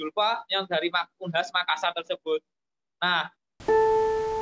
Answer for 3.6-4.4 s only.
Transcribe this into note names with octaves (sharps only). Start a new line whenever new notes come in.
A4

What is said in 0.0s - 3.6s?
Julfa yang dari Unhas Makassar tersebut. Nah,